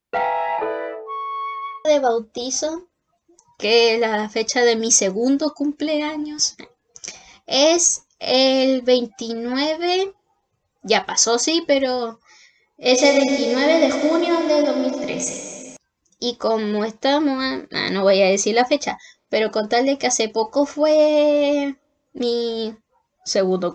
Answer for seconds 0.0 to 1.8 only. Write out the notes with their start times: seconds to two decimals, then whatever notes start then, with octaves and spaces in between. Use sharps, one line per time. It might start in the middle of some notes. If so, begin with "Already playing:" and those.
0.13 B4 E5 F5 G5 G#5 A#5
0.58 E4 A4 B4 D5 A5
1.08 C#6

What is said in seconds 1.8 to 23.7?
de bautizo, que es la fecha de mi segundo cumpleaños, es el 29, ya pasó, sí, pero es el 29 de junio de 2013. Y como estamos, ah, no voy a decir la fecha, pero con tal de que hace poco fue mi segundo